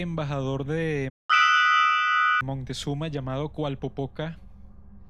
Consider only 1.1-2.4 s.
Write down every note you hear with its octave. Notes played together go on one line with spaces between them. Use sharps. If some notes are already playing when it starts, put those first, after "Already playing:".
D#6 E6 F#6 B6 D7 E7